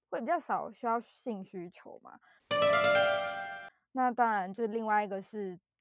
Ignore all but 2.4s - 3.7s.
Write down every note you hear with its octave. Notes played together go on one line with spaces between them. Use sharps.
D5
E5
F5
F5
G5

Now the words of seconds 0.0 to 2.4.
会比较少需要性需求嘛？